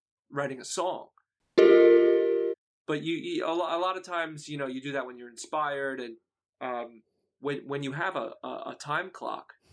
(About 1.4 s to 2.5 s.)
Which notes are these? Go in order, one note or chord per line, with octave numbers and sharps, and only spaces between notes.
F4 G4 A4 A#4 D#5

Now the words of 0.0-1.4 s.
writing a song.